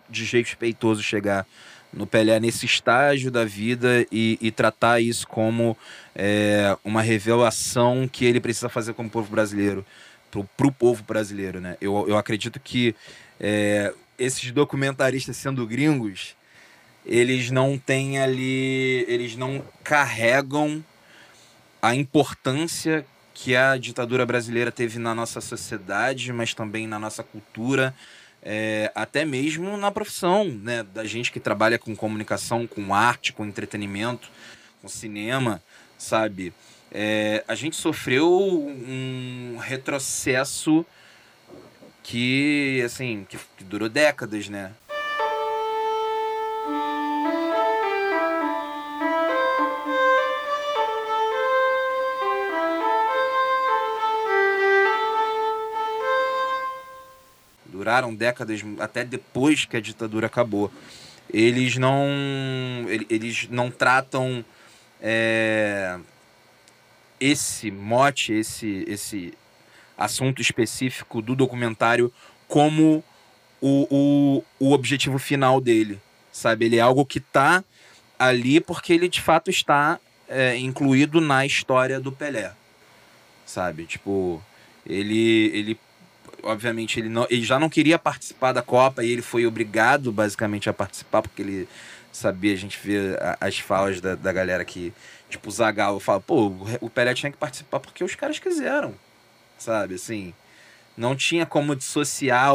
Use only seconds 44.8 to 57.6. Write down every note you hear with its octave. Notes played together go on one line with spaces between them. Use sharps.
D5
A4
D4
E4
A4
G4
E4
D4
E4
C5
D4
C5
D5
D5
A4
A4
C5
C5
G4
E4
A4
C5
A4
A4
G4
G4
A4
A4
A4
C5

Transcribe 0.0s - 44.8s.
desrespeitoso chegar no Pelé nesse estágio da vida e, e tratar isso como é, uma revelação que ele precisa fazer como povo brasileiro, para o povo brasileiro, né? Eu, eu acredito que é, esses documentaristas sendo gringos eles não têm ali, eles não carregam a importância que a ditadura brasileira teve na nossa sociedade, mas também na nossa cultura, é, até mesmo na profissão, né, da gente que trabalha com comunicação, com arte, com entretenimento, com cinema, sabe? É, a gente sofreu um retrocesso que assim que, que, durou décadas, né?